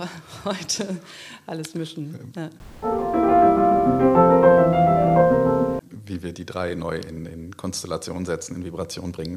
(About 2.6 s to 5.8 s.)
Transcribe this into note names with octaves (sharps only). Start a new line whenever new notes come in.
A#3 A4
G4
A#3 F4
A#3 E4
G4
A#3 F4
G3 E4
G3 F4
G3
C3
C4 G4
F3 A4
C4 A#4
F3 C5
E3 E5
E3 F5
G3 E5
D5
E3 F5
A#3 C5
C3 A#4
C3 A4
C3